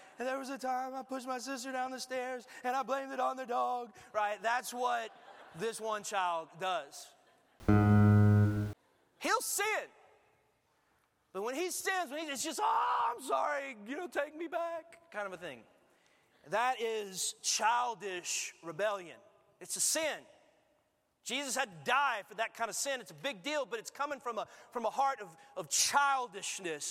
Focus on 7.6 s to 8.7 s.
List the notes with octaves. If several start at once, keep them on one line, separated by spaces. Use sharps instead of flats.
G#2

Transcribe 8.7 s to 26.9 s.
He'll sin, but when he sins, when he's it's just, "Oh, I'm sorry," you know, take me back, kind of a thing. That is childish rebellion. It's a sin. Jesus had to die for that kind of sin. It's a big deal, but it's coming from a, from a heart of, of childishness